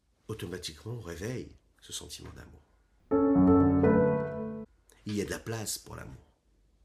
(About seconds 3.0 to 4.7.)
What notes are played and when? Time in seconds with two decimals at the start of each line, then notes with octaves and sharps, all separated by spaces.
3.11 C#4 A4
3.35 F#2
3.47 A4
3.60 D3
3.83 A3 B4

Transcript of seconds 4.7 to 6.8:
Il y a de la place pour l'amour.